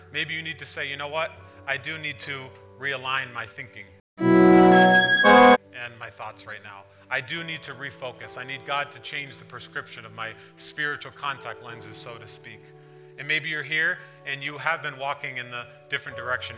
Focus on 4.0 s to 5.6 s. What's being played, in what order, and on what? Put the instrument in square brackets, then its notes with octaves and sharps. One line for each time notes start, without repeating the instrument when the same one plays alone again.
[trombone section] B2 F#3 [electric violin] E4
[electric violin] G#6
[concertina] G#3 C5 C#6 [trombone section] B3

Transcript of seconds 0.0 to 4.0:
Maybe you need to say, you know what? I do need to realign my thinking